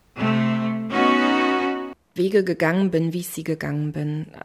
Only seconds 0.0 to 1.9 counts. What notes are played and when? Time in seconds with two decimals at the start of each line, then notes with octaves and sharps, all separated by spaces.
0.18 C3 A3
0.90 B3 C#4 D#4 F#4